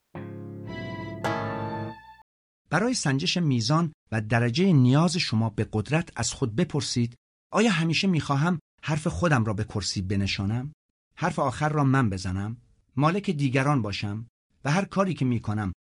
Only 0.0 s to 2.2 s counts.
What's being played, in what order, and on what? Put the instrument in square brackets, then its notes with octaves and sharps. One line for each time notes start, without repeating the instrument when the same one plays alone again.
[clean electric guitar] G#2 C#3 F3
[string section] B1 E4 B5
[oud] A2 D#3 [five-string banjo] C#4 E4 [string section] A5